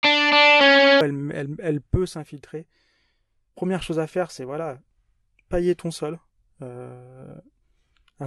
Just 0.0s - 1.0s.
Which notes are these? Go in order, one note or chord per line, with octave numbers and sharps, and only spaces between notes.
D4
D4
C#4